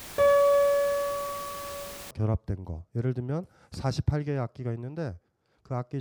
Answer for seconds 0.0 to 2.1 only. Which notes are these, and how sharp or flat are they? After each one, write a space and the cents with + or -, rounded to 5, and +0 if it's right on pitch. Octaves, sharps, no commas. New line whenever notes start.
C#5 +40